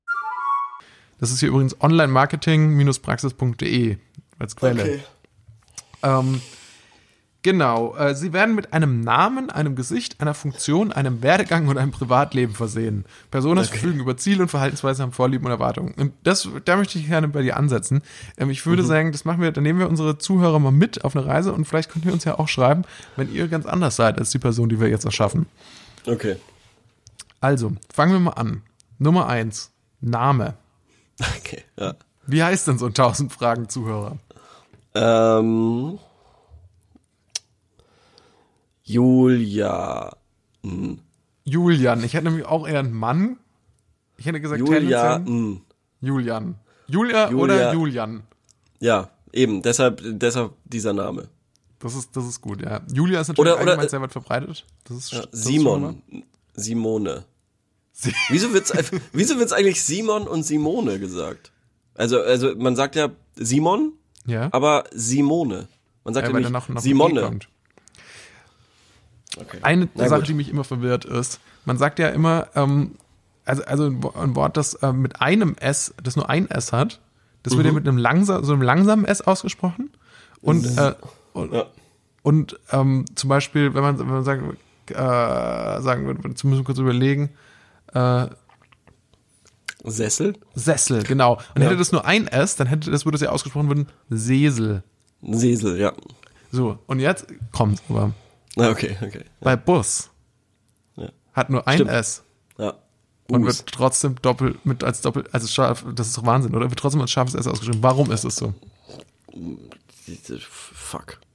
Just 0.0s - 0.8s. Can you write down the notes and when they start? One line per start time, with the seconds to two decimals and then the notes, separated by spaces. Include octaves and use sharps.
0.08 F6
0.15 D6
0.23 A5
0.31 B5
0.38 C#6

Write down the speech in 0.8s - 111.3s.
Das ist hier übrigens online-marketing-praxis.de als Quelle. Okay. Ähm, genau, äh, sie werden mit einem Namen, einem Gesicht, einer Funktion, einem Werdegang und einem Privatleben versehen. Personen verfügen über Ziele und Verhaltensweisen, haben Vorlieben und Erwartungen. Und das, da möchte ich gerne bei dir ansetzen. Ähm, ich würde sagen, das machen wir, dann nehmen wir unsere Zuhörer mal mit auf eine Reise und vielleicht könnt ihr uns ja auch schreiben, wenn ihr ganz anders seid als die Person, die wir jetzt erschaffen. Okay. Also, fangen wir mal an. Nummer eins, Name. Okay, ja. Wie heißt denn so ein 1000 Fragen Zuhörer? Ähm, Julia. Julian. Ich hätte nämlich auch eher einen Mann. Ich hätte gesagt, Julia. tendenziell mm. Julian. Julia, Julia. oder Julian. Ja, eben. Deshalb, deshalb dieser Name. Das ist, das ist gut, ja. Julia ist natürlich Oder- oder- allgemein sehr weit verbreitet. Das ist, Ja, das ist Simon. Simone. Sie- Wieso wird's, wieso wird's eigentlich Simon und Simone gesagt? Also, also man sagt ja Simon, Ja. aber Simone. Man sagt ja, ja, nicht noch, noch Simone. Okay. Eine Na Sache, gut. die mich immer verwirrt ist, man sagt ja immer, ähm, also, also ein Wo- ein Wort, das ähm, mit einem S, das nur ein S hat, das Mhm. wird ja mit einem langsam, so einem langsamen S ausgesprochen. Und, äh, und, Ja. und ähm, zum Beispiel, wenn man, wenn man sagen, äh, sagen würde, jetzt müssen wir kurz überlegen, äh, Sessel? Sessel, genau. Und Ja. hätte das nur ein S, dann hätte das würde es ja ausgesprochen werden Sesel. Sesel, ja. So, und jetzt kommt aber okay, okay. bei Bus Ja. hat nur ein Stimmt. S. Ja. und wird trotzdem doppelt mit als doppelt, also scharf, das ist doch Wahnsinn, oder? Wird trotzdem als scharfes S ausgeschrieben. Warum ist es so? Fuck.